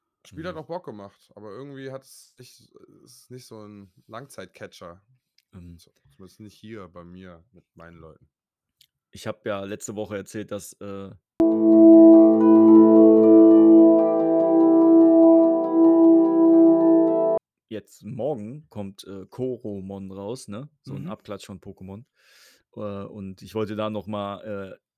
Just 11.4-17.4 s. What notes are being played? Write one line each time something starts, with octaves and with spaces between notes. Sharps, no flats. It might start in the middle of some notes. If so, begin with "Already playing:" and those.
Already playing: E3 A3 G4
A2
A2
E3
A3 G4
A2
B4
A2
A4
E3
A3 B4
A2
D5
A2
D5
E3
B3 E5
E4 G4
E3 E4
G3 E4
B3 E4
E4
E3
G3
B3
E4
E3
G3
B3 E4
E4
G4
E3
A4
G3
B3 E5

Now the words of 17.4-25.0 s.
jetzt morgen kommt, äh, Koromon raus, ne? So Mhm. Abklatsch von Pokémon. Äh, und ich wollte da noch mal,